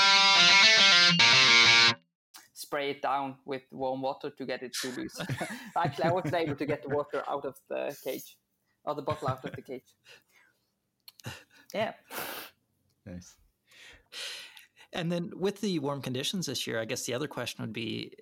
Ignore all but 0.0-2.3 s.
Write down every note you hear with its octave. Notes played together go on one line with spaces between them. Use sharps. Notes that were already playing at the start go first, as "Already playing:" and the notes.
Already playing: G3
F3
G3
A3
G3
F3
A#2
C3
A#2
A#2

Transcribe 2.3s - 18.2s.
spray it down with warm water to get it to loose. Actually, I wasn't able to get the water out of the cage, or the bottle out of the cage. Yeah. Nice. And then with the warm conditions this year, I guess the other question would be